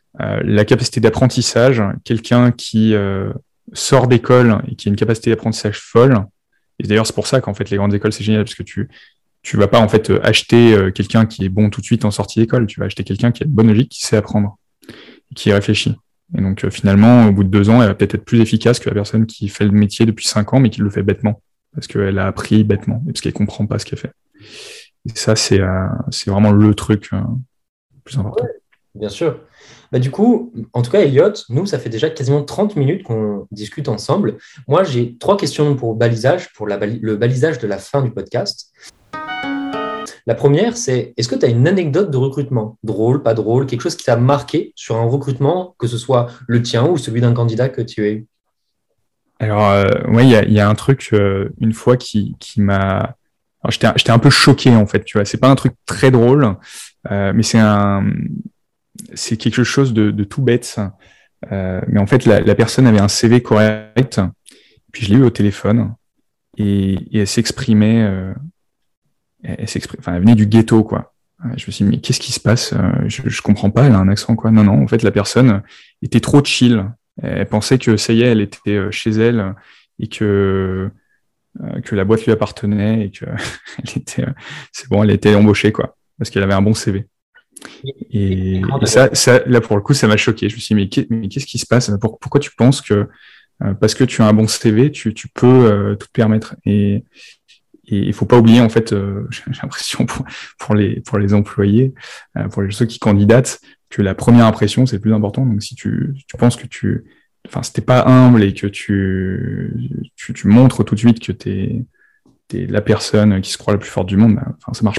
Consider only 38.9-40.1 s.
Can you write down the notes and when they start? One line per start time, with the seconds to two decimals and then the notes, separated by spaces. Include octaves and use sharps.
39.13 D#4
39.28 F#5
39.43 C#4
39.72 A3 D#5